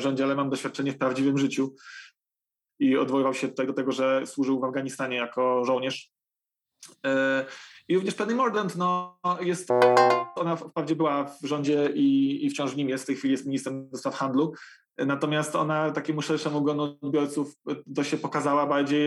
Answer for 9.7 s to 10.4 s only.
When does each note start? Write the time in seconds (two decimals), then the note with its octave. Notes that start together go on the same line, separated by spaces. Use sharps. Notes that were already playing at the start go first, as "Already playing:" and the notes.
Already playing: B2
9.82 B3
9.97 C4
10.10 F4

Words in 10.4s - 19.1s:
ona wprawdzie była w rządzie i, i wciąż w nim jest, w tej chwili jest ministrem do spraw handlu, Natomiast ona takiemu szerszemu gronu odbiorców to się pokazała bardziej